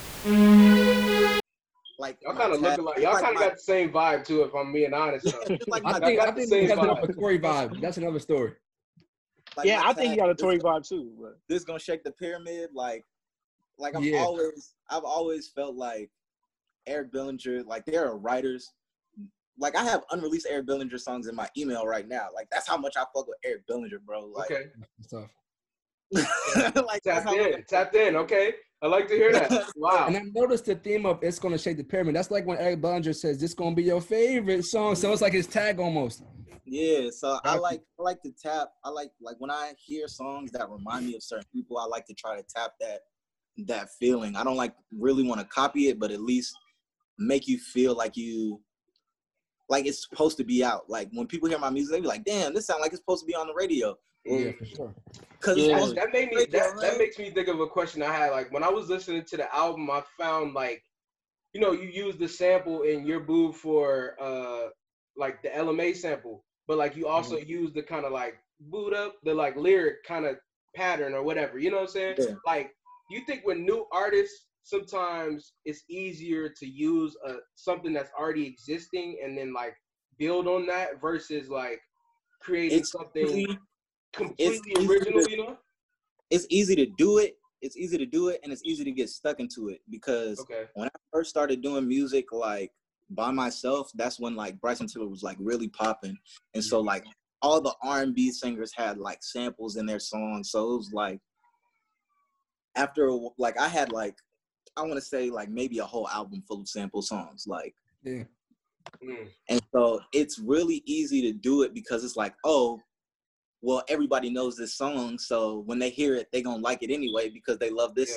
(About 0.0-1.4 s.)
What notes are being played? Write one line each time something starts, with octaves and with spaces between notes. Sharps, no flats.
G#3
B4
G#4